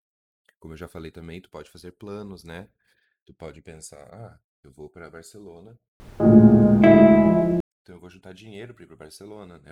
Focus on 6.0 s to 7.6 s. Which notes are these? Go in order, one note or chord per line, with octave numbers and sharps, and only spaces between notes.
A1 D2 A#2 G#3
D2 E4
F3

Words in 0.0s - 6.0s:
como eu já falei também, tu pode fazer planos, né? Tu pode pensar, ah, eu vou para Barcelona,